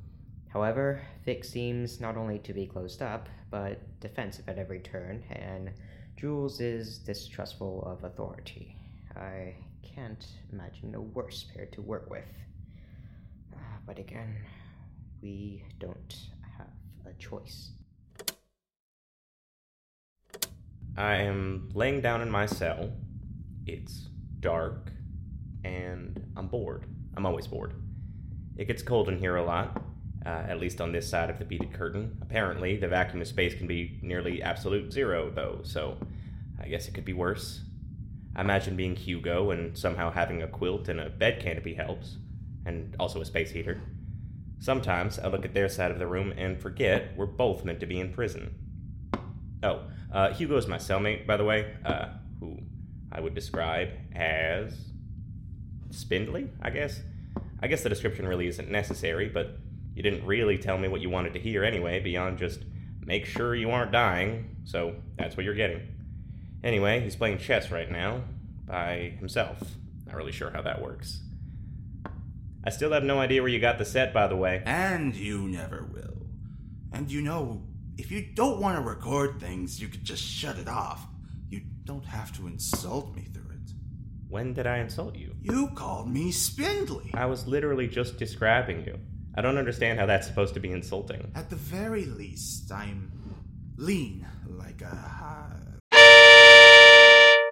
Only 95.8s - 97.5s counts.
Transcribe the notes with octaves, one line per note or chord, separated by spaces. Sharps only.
A#4 D5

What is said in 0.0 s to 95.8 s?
However, Vic seems not only to be closed up, but defensive at every turn, and Jules is distrustful of authority. I can't imagine a worse pair to work with. Uh, but again, we don't have a choice. I am laying down in my cell. It's dark, and I'm bored. I'm always bored. It gets cold in here a lot, uh, at least on this side of the beaded curtain. Apparently, the vacuum of space can be nearly absolute zero, though, so I guess it could be worse. I imagine being Hugo and somehow having a quilt and a bed canopy helps, and also a space heater. Sometimes I look at their side of the room and forget we're both meant to be in prison. Oh, uh, Hugo's my cellmate, by the way, uh, I would describe as spindly, I guess. I guess the description really isn't necessary, but you didn't really tell me what you wanted to hear anyway, beyond just make sure you aren't dying, so that's what you're getting. Anyway, he's playing chess right now by himself. Not really sure how that works. I still have no idea where you got the set, by the way. And you never will. And you know, if you don't want to record things, you could just shut it off. You don't have to insult me through it. When did I insult you? You called me spindly. I was literally just describing you. I don't understand how that's supposed to be insulting. At the very least, I'm lean, like a